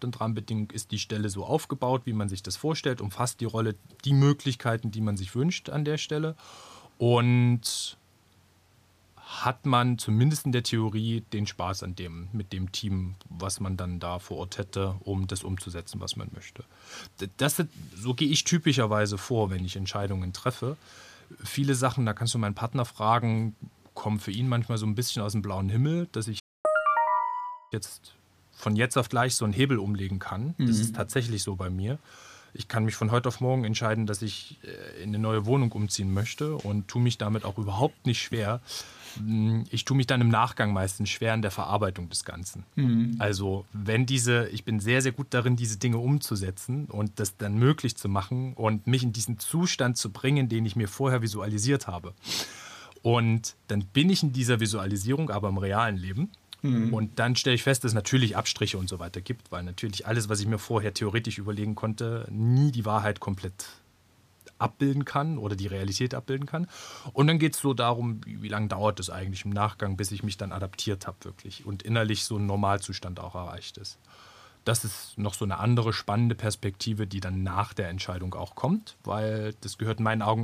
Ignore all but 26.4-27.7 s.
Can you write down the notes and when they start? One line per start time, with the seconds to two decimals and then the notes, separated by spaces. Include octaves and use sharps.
26.65 D#5
26.75 F6
26.86 D6
26.97 A#5
27.07 B5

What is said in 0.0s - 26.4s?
und Rahmenbedingungen, ist die Stelle so aufgebaut, wie man sich das vorstellt, umfasst die Rolle die Möglichkeiten, die man sich wünscht an der Stelle und hat man zumindest in der Theorie den Spaß an dem, mit dem Team, was man dann da vor Ort hätte, um das umzusetzen, was man möchte. Das, so gehe ich typischerweise vor, wenn ich Entscheidungen treffe. Viele Sachen, da kannst du meinen Partner fragen, kommen für ihn manchmal so ein bisschen aus dem blauen Himmel, dass ich